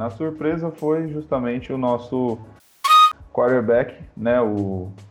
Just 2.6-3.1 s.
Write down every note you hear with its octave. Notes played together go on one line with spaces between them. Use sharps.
C#6
D#6